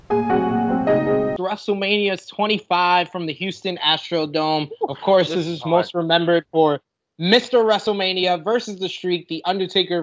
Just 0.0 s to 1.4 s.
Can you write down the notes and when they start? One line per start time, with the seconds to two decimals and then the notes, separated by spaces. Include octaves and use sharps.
0.10 A#2 G#4 G#5
0.29 F#3 C4 F#4 F#5
0.49 A#2
0.68 F#3 C4
0.87 C#3 D#4 D#5
1.07 G#3 C4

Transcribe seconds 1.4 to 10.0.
WrestleMania's 25 from the Houston Astrodome. Of course, This this is is hard. most remembered for Mr. WrestleMania versus The Streak, The Undertaker